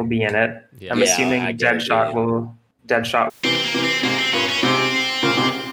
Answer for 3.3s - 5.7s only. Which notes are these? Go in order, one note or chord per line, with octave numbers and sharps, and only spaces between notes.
C3 E3 C4
C4
A#3
C3 E3
C4
G#2 C3 A#3
C4
G2 A#2 C#4
C#4
G#2 C3 C4
A#2 C#3
G#2 C3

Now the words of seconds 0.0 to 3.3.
will be in it. Yeah. I'm Yeah, assuming I get it, Deadshot yeah. will Deadshot